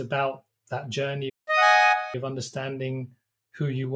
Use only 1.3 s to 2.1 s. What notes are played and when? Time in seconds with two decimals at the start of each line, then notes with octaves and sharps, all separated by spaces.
1.49 D#5
1.53 D#6
1.57 F#5
1.62 G#5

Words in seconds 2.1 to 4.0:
of understanding who you